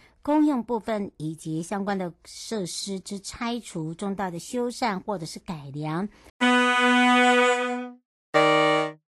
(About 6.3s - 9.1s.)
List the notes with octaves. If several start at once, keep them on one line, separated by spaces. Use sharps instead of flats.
B3
D#3 D5